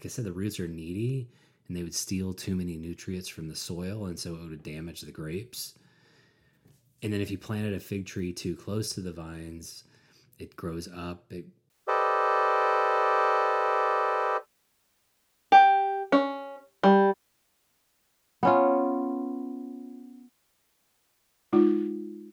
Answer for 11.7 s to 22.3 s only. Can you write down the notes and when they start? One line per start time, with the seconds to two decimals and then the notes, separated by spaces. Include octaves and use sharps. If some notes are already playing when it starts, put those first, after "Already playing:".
11.88 G4 A4 B4 C5 D5 D#5
15.52 G4
16.12 C#4
16.83 G3
18.43 B3 C#4 F4
21.53 G#3 D#4 F4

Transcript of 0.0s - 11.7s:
i said the roots are needy and they would steal too many nutrients from the soil, and so it would damage the grapes. And then if you planted a fig tree too close to the vines, it grows up, it